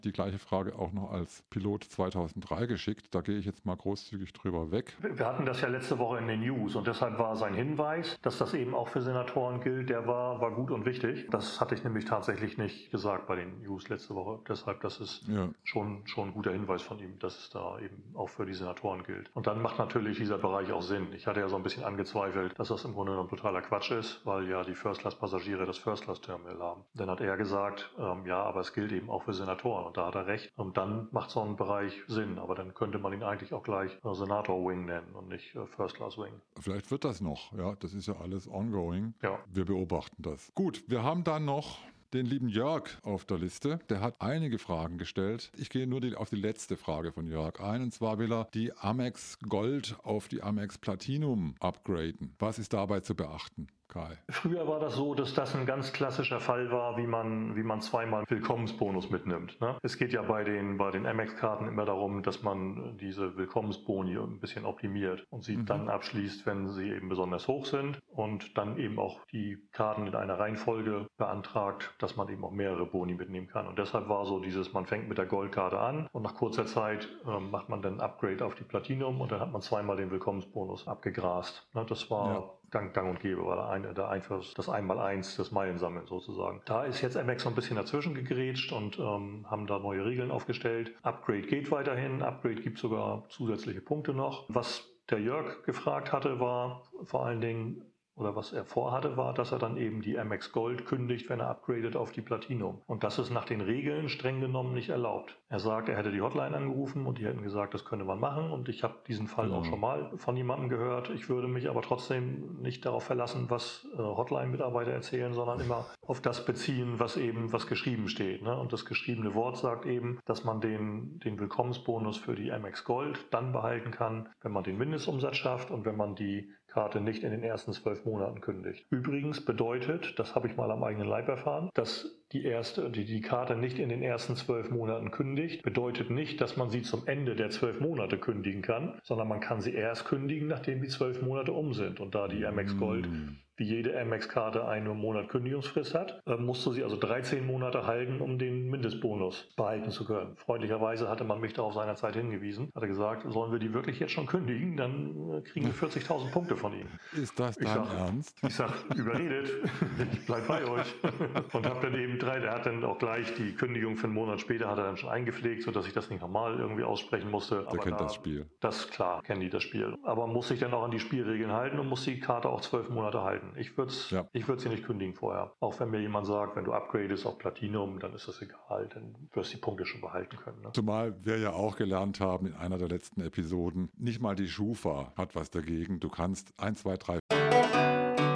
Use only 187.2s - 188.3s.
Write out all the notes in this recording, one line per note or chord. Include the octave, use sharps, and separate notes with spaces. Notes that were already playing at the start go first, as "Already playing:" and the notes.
E2 D3 G3 A3
B3
A3
F#2 D3 F#3 B3
D3 F#3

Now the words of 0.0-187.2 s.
die gleiche Frage auch noch als Pilot 2003 geschickt. Da gehe ich jetzt mal großzügig drüber weg. Wir hatten das ja letzte Woche in den News und deshalb war sein Hinweis, dass das eben auch für Senatoren gilt, der war war, gut und wichtig. Das hatte ich nämlich tatsächlich nicht gesagt bei den News letzte Woche. Deshalb, das ist ja. schon, schon ein guter Hinweis von ihm, dass es da eben auch für die Senatoren gilt. Und dann macht natürlich dieser Bereich auch Sinn. Ich hatte ja so ein bisschen angezweifelt, dass das im Grunde genommen totaler Quatsch ist, weil ja die First-Class-Passagiere das First-Class-Terminal haben. Dann hat er gesagt, ähm, ja, aber es gilt eben auch für Senatoren. Und da hat er recht. Und dann macht so ein Bereich Sinn. Aber dann könnte man ihn eigentlich auch gleich äh, Senator-Wing nennen und nicht äh, First-Class-Wing. Vielleicht wird das noch. Ja, das ist ja alles ongoing. Ja. Wir beobachten das. Gut, wir haben dann noch den lieben Jörg auf der Liste. Der hat einige Fragen gestellt. Ich gehe nur die, auf die letzte Frage von Jörg ein. Und zwar will er die Amex Gold auf die Amex Platinum upgraden. Was ist dabei zu beachten? Kai? Früher war das so, dass das ein ganz klassischer Fall war, wie man, wie man zweimal Willkommensbonus mitnimmt. Ne? Es geht ja bei den, bei den Amex-Karten immer darum, dass man diese Willkommensboni ein bisschen optimiert und sie mhm. dann abschließt, wenn sie eben besonders hoch sind und dann eben auch die Karten in einer Reihenfolge beantragt, dass man eben auch mehrere Boni mitnehmen kann. Und deshalb war so dieses, man fängt mit der Goldkarte an und nach kurzer Zeit äh, macht man dann Upgrade auf die Platinum und dann hat man zweimal den Willkommensbonus abgegrast. Ne? Das war ja gang, gang und gäbe, war da ein, der Einfluss, das Einmaleins des Meilensammeln sozusagen. Da ist jetzt MX so ein bisschen dazwischen gegrätscht und ähm, haben da neue Regeln aufgestellt. Upgrade geht weiterhin, Upgrade gibt sogar zusätzliche Punkte noch. Was der Jörg gefragt hatte, war vor allen Dingen, oder was er vorhatte, war, dass er dann eben die MX Gold kündigt, wenn er upgradet auf die Platinum. Und das ist nach den Regeln streng genommen nicht erlaubt. Er sagt, er hätte die Hotline angerufen und die hätten gesagt, das könnte man machen. Und ich habe diesen Fall mhm. auch schon mal von jemandem gehört. Ich würde mich aber trotzdem nicht darauf verlassen, was äh, Hotline-Mitarbeiter erzählen, sondern immer auf das beziehen, was eben, was geschrieben steht. Ne? Und das geschriebene Wort sagt eben, dass man den, den Willkommensbonus für die MX Gold dann behalten kann, wenn man den Mindestumsatz schafft und wenn man die Karte nicht in den ersten zwölf Monaten kündigt. Übrigens bedeutet, das habe ich mal am eigenen Leib erfahren, dass die erste, die die Karte nicht in den ersten zwölf Monaten kündigt, bedeutet nicht, dass man sie zum Ende der zwölf Monate kündigen kann, sondern man kann sie erst kündigen, nachdem die zwölf Monate um sind. Und da die MX Gold mm wie jede Amex-Karte einen Monat Kündigungsfrist hat, äh, musst du sie also 13 Monate halten, um den Mindestbonus behalten zu können. Freundlicherweise hatte man mich darauf seinerzeit hingewiesen, hatte gesagt, sollen wir die wirklich jetzt schon kündigen, dann äh, kriegen wir 40.000 Punkte von ihnen. Ist das dein sag, Ernst? Ich sag, überredet, ich bleib bei euch. Und hab dann eben drei, der hat dann auch gleich die Kündigung für einen Monat später hat er dann schon eingepflegt, sodass ich das nicht nochmal irgendwie aussprechen musste. Der kennt da, das Spiel. Das, klar, kennen die das Spiel. Aber muss sich dann auch an die Spielregeln halten und muss die Karte auch zwölf Monate halten. Ich würde es ja. ich sie nicht kündigen vorher. Auch wenn mir jemand sagt, wenn du upgradest auf Platinum, dann ist das egal, dann wirst du die Punkte schon behalten können. Ne? Zumal wir ja auch gelernt haben in einer der letzten Episoden, nicht mal die Schufa hat was dagegen. Du kannst 1, 2, 3,